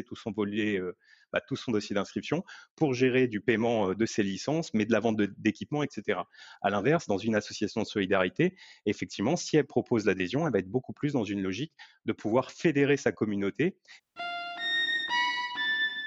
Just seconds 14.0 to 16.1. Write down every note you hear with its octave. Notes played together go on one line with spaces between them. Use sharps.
F5
A#6
B5 C#7
A6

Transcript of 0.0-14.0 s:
tout son volet, euh, bah, tout son dossier d'inscription, pour gérer du paiement euh, de ses licences, mais de la vente d'équipements, etc. À l'inverse, dans une association de solidarité, effectivement, si elle propose l'adhésion, elle va être beaucoup plus dans une logique de pouvoir fédérer sa communauté